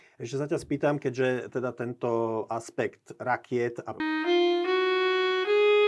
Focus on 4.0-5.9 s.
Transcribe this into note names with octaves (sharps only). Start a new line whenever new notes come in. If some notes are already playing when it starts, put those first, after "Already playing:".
Already playing: D#4
F4
F#4
G#4